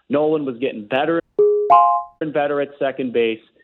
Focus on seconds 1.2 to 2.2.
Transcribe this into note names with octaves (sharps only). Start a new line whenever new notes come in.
G#4
F5 G#5 C6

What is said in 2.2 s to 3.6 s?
and better at second base,